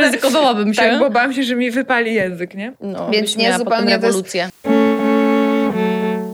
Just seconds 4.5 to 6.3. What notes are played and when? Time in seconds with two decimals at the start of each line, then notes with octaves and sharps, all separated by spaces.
4.66 A3 C#4
5.02 A3 C#4
5.73 F#3 A3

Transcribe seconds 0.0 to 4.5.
ryzykowałabym się. Tak, bo bałam się, że mi wypali język, nie? No, Więc nie, zupełnie to jest-.